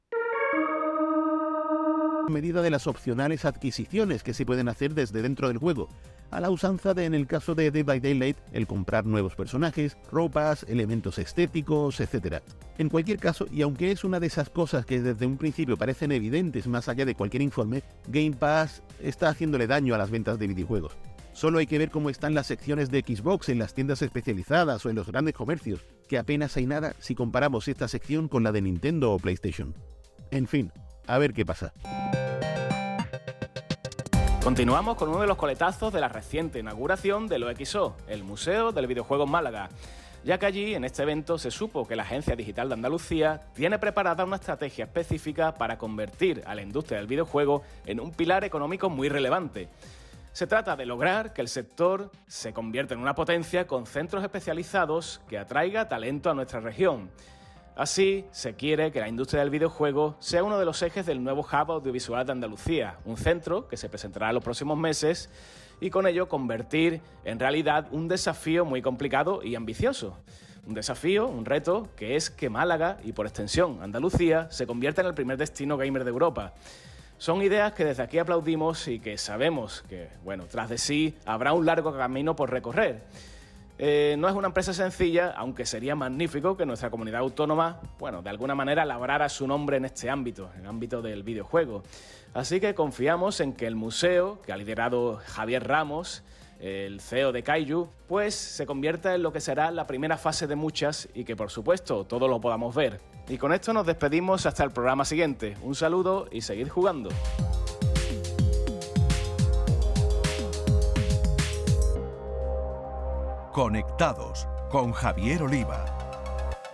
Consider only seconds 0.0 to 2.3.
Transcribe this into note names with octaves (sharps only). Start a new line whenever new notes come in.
A#4
C#5
D#4